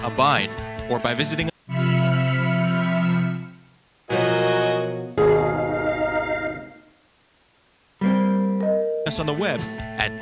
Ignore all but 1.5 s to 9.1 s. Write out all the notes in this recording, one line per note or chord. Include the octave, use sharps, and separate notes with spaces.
C3 F3 E5 B5 F6 C#7
B2 F3 F#3 B3 F#4 A#4 D#5 G#5
G#1 D#2 B2 D#4 G#4 F5
G3 A#3 C4
A#4 D#5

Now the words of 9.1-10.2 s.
us on the web at